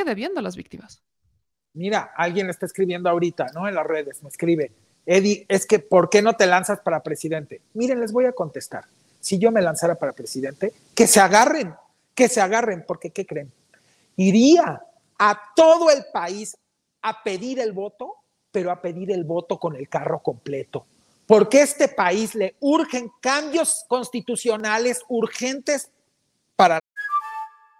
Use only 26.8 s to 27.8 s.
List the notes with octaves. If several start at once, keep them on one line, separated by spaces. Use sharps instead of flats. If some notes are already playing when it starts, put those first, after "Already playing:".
G#6
D6
A5